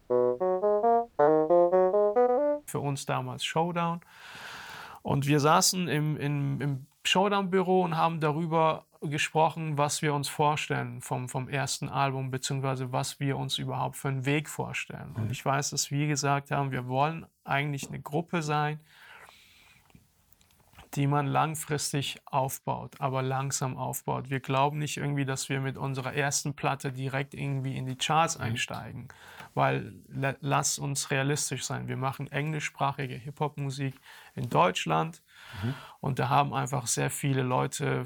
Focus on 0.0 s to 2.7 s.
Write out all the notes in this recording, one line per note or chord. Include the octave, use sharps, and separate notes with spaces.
B2
F#3
G#3
A#3
D3
D#3
F3
F#3
G#3
B3
B3
D4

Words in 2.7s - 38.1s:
für uns damals Showdown. Und wir saßen im, im, im Showdown-Büro und haben darüber gesprochen, was wir uns vorstellen vom, vom ersten Album, beziehungsweise was wir uns überhaupt für einen Weg vorstellen. Und ich weiß, dass wir gesagt haben, wir wollen eigentlich eine Gruppe sein, die man langfristig aufbaut, aber langsam aufbaut. Wir glauben nicht irgendwie, dass wir mit unserer ersten Platte direkt irgendwie in die Charts einsteigen, weil la- lass uns realistisch sein. Wir machen englischsprachige Hip-Hop-Musik in Deutschland und da haben einfach sehr viele Leute